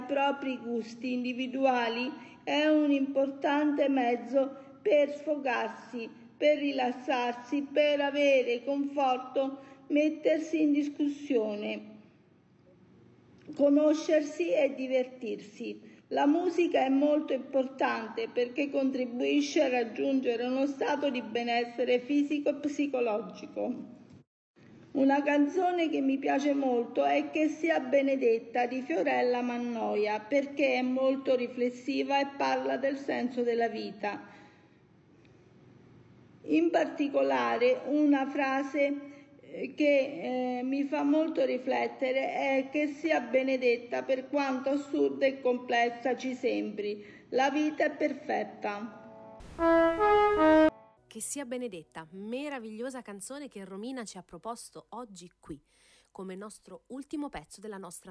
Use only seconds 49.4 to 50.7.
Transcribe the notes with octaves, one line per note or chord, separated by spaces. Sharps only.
E4
G#4
D#4